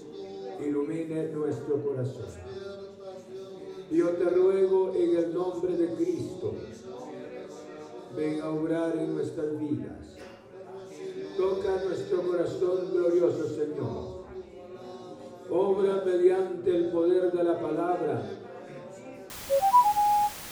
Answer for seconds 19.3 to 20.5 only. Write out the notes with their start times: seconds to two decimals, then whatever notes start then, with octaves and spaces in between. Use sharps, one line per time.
19.50 C#5
19.61 G5
19.72 B5
19.84 G#5
19.95 G#5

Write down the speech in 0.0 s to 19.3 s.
ilumine nuestro corazón. Yo te ruego en el nombre de Cristo, ven a obrar en nuestras vidas. Toca nuestro corazón glorioso, Señor. Obra mediante el poder de la palabra